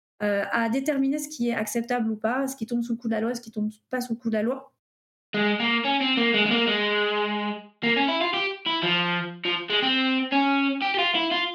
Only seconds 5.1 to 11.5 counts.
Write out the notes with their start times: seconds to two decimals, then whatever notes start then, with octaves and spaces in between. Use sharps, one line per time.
5.34 G#3
5.60 A#3
5.85 C#4
6.01 C4
6.17 A#3
6.34 G#3
6.46 G#3
6.51 A#3
6.67 G#3
7.83 A#3
7.96 C#4
8.08 E4
8.21 F4
8.34 G4
8.67 E4
8.83 F3
9.45 F3
9.70 G#3
9.82 C4
10.32 C#4
10.82 G4
10.94 G4
10.99 F4
11.15 E4
11.32 F4